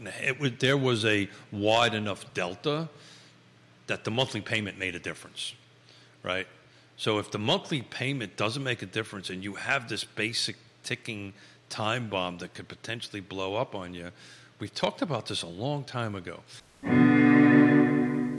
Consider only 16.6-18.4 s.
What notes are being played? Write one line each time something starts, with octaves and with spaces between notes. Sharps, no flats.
B2 D3